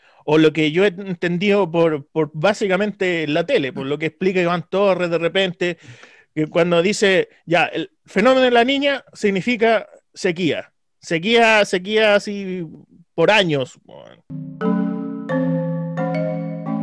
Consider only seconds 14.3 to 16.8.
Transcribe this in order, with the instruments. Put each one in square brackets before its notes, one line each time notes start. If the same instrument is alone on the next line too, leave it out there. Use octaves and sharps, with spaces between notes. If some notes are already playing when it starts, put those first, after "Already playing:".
Already playing: [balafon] D#3 F#3 C4
F#3 A3 C#4 A4
E3 C4 C5
E3 G#3 C#4 C5
D#5
E3 A3 C#4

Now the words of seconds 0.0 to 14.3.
o lo que yo he entendido por, por básicamente la tele, por lo que explica Iván Torres de repente, que cuando dice, ya, el fenómeno de la niña significa sequía, sequía, sequía así por años.